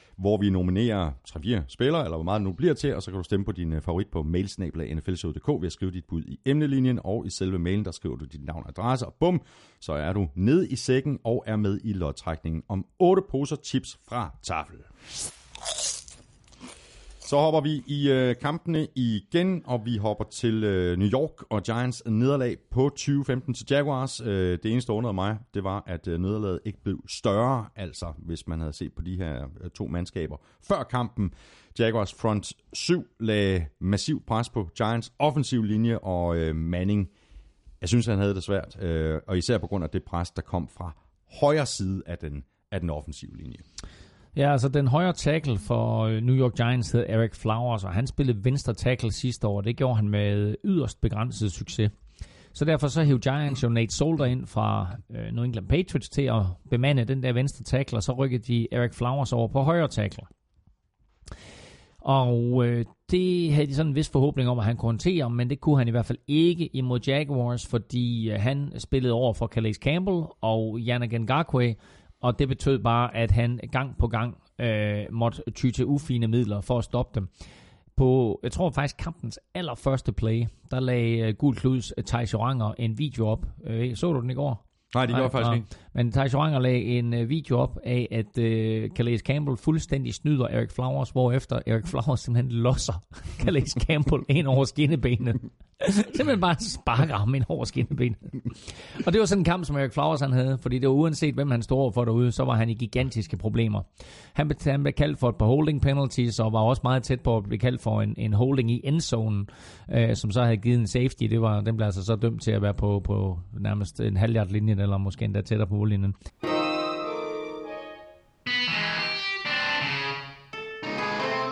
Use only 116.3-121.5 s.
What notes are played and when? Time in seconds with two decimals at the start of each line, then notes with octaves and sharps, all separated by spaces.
116.43 D#3 D#4 F4 G4 C5 D#6 E6
117.01 A3 A#4 D6
117.63 C#5 D#5 G#5
118.47 B3
118.68 E3 G#3
118.99 G4
119.45 C4 D4
119.81 C#3
120.53 A4
120.83 C#2 D#4
120.98 G#3 G#4 B4
121.19 C3 A3 C4